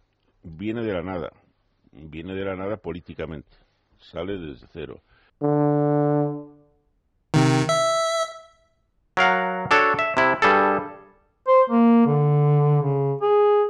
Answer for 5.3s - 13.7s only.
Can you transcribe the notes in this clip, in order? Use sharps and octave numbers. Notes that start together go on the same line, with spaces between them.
D3
C3 D#3
E5
F#3 A#4 F5 F#5
D4 F#4 A4 C#5
E5
C3 E4
G2 G3 G#4 A4
C5
A#3
D3
C#3
G#4